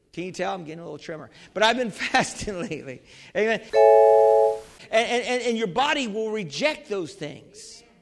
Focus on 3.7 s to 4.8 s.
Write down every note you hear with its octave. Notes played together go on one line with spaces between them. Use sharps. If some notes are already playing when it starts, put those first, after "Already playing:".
A4 C#5 E5 G#5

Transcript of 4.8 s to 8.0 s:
And, and, and your body will reject those things.